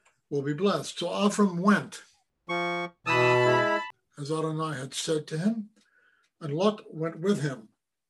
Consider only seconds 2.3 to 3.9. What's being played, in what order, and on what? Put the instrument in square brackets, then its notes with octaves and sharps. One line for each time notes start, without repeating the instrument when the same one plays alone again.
[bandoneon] F3 C#6
[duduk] B2 [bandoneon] E3 D#6 E6 [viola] A5 B5
[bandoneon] G#3 E4